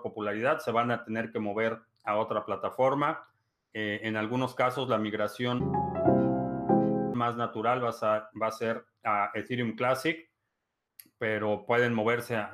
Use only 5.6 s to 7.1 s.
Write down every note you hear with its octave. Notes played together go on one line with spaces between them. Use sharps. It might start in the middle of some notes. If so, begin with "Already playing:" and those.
Already playing: F2 C#3 G3
G#5
E5
C2 A#2 G3 C4 E4 F5
C3 E3 G#3 C4 G5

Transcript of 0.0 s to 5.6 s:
popularidad se van a tener que mover a otra plataforma. Eh, en algunos casos la migración